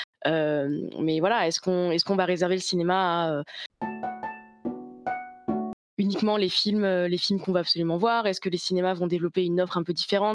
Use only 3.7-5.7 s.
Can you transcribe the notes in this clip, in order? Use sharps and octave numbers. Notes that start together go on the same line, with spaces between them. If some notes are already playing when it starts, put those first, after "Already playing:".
A3 F#4 A5
F#5
A5
B3 D4 F#4
F#5
A3 D4 F#4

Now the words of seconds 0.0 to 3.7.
mais voilà, est-ce qu'on est-ce qu'on va réserver le cinéma à